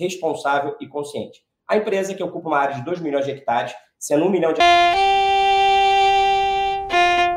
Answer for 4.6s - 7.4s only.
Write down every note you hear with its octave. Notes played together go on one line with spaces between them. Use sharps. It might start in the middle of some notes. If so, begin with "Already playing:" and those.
Already playing: F4
G4
F4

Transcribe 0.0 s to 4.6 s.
responsável e consciente. A empresa, que ocupa uma área de 2 milhões de hectares, sendo 1 milhão de